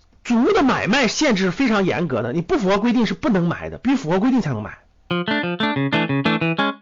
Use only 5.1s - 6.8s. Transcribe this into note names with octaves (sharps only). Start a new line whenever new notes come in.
F3
A3 D4
F3
A3 D4
C#3
E3 A3 D4
C#3
E3 A3 D4
E3
G#3 C#4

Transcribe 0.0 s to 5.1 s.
祖屋的买卖限制是非常严格的，你不符合规定是不能买的，必须符合规定才能买。